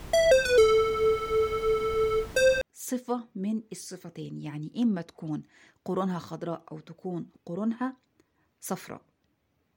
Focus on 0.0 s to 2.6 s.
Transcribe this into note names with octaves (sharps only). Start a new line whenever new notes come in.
E5
C5
B4
A4
C5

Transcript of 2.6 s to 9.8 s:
صفة من الصفتين يعني إما تكون قرونها خضراء أو تكون قرونها صفراء.